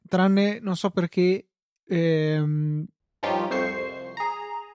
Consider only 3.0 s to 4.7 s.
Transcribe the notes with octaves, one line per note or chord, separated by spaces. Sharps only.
G2 F3 C#4 D#4 F4 G4
C2 F2 C5 C#6 C7
G#4 A#5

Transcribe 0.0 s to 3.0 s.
Tranne, non so perché ehm,